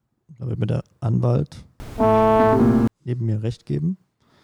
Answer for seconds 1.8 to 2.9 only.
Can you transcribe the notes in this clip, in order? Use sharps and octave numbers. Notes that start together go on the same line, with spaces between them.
A2 A3
A2
C3
A#2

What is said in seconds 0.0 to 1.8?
Da wird mir der Anwalt